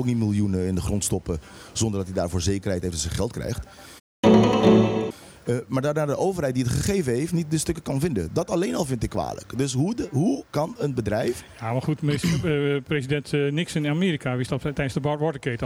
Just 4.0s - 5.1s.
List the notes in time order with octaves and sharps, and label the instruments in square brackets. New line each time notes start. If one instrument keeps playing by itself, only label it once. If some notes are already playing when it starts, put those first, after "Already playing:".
[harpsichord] A2 F#3 A3 B3
A#3
B3
C4
A2 F#3 A3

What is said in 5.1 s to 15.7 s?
Eh, maar daarna de overheid die het gegeven heeft niet de stukken kan vinden. Dat alleen al vind ik kwalijk. Dus hoe, de, hoe kan een bedrijf... Ja, maar goed, eh, president eh, Nixon in Amerika wist dat tijdens de Watergate